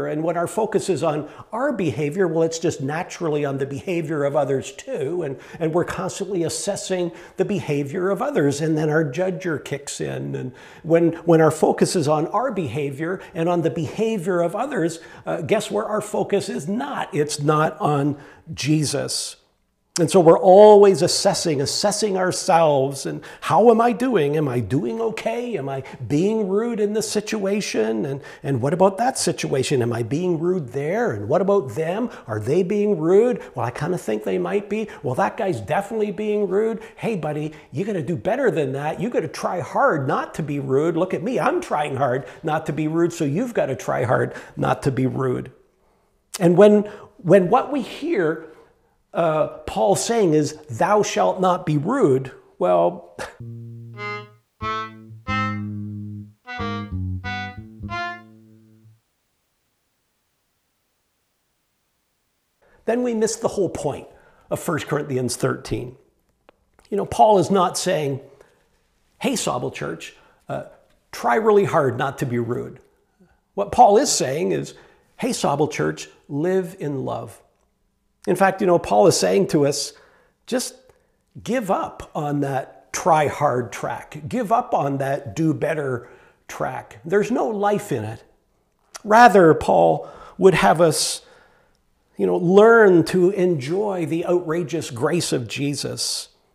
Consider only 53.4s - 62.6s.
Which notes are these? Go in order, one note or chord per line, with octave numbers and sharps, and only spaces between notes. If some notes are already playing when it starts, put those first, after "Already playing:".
Already playing: A#2
G#3
A2 A3
G#2 C4
B3
G#2 A#3
F#2
G2 B3
A2
G#2
A2 F4